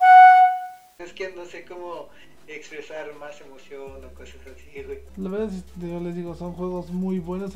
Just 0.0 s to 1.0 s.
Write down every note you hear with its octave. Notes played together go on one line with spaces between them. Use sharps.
F#5